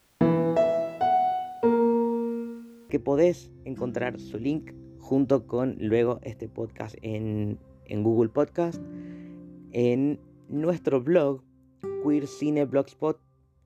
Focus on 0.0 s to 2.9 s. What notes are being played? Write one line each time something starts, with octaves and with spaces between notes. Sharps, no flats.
E3
E5
F#5
A#3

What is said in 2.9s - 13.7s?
que podés encontrar su link junto con luego este podcast en, Google Podcast, en nuestro blog Queer Cine Blogspot,